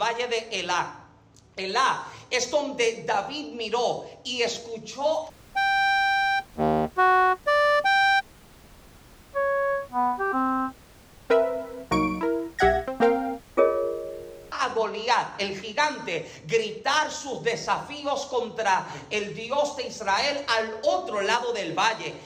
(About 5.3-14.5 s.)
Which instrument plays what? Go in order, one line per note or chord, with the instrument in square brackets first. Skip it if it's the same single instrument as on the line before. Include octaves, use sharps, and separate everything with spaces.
[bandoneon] G5
D#2
F#4
D5
G5
[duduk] C#5
B3
G4
C4
[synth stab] C4 A#4 B4 E5
C2 F#3 A#3 D#4 C#6 D7
E4 A#4
B1 G4 E5 F#5 G#6 A#6
C4
A#3 C4 A#4 F5 G5
[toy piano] F4 G#4 A#4 C#5 D#5